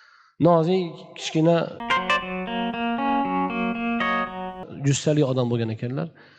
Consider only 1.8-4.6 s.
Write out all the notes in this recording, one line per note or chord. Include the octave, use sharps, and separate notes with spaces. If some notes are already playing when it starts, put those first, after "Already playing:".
Already playing: A#3
A#4 C5
F#3
C5 D5
F#3
A#3
A#3
C#4
F#3
A#3
A#3
F#3 C#5 D#5
F#3